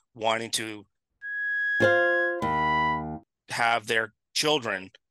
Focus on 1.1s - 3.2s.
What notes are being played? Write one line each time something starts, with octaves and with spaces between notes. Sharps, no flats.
G#6
F4 C5 F5
D#2 B5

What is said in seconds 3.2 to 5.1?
have their children